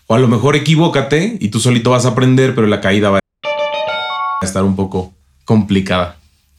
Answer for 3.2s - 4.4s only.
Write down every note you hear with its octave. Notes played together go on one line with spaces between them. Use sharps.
D5 A5
D5
A5
D#5
F#5 F6
C#6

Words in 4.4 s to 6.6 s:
a estar un poco complicada.